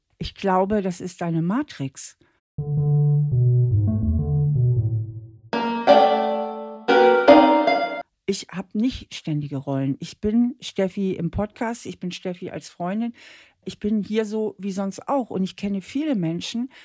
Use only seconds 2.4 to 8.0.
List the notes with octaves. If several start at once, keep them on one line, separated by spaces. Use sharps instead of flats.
D3
D3
B2
G#2
A3
E2
D3
B2
A2
A#3
A3 D5 F#5 G5
A#3 F#4 G4 A#4 B4
C4 D#4 D5 F5
F5